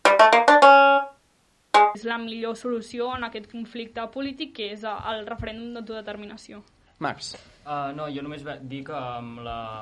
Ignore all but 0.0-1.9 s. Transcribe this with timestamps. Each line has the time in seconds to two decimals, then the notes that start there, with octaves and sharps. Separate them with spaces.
0.05 G3
0.19 A3
0.33 A#3
0.48 D4
0.62 C#4
1.74 G#3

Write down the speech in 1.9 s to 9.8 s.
és la millor solució en aquest conflicte polític, que és eh, el referèndum d'autodeterminació. Max. Uh, no, jo només dir que amb la,